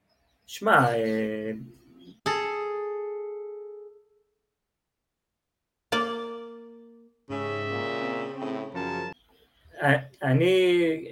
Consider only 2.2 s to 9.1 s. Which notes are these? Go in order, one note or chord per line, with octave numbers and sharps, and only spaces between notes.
G#4 A4
A#3 D5
G#2 C#3 C#4 G4 E5
A#2
C4
A2
F#2 C#3 F3 A#4 A5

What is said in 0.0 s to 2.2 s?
שמע, אה,